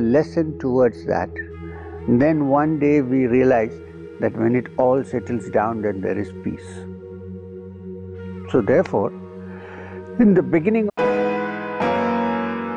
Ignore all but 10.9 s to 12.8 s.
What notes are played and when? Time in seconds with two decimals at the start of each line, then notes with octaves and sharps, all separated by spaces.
10.97 G#2 E3 G#3 B3 B4
11.80 F#2 E3 A#3 C#4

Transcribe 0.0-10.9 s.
lesson towards that, then one day we realize that when it all settles down, then there is peace. So, therefore, in the beginning